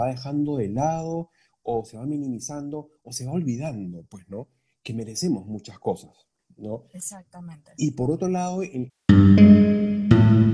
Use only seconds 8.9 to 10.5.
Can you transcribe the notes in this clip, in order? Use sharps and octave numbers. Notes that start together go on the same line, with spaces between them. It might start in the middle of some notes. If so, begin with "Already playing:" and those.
G2
G#3
A2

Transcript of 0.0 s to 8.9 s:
va dejando de lado o se va minimizando o se va olvidando, pues, ¿no? Que merecemos muchas cosas, ¿no? Exactamente. Y por otro lado, en,